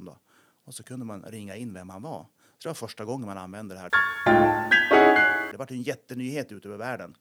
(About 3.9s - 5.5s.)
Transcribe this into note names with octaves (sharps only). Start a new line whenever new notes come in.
C#6 F6 G#6 A6
C#2 A2 D#4 F4 G5 A6
A5
G6 G#6 B6 F7
C#4 D#4 E4 G#4 F#5
F#6 C7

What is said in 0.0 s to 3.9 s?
Då. Och så kunde man ringa in vem han var. Så det var första gången man använde det här.